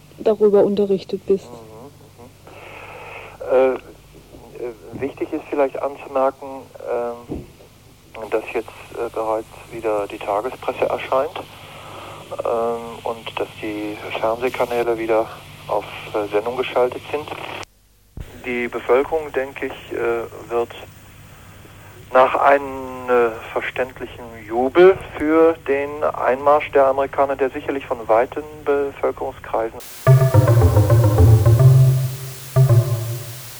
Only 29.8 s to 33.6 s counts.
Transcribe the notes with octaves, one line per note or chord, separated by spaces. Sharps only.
C3
C3
G#2
A#2
F2
G#2
A#2
G#2
F2
A#2
G#2
A#2
C3
C3
A#2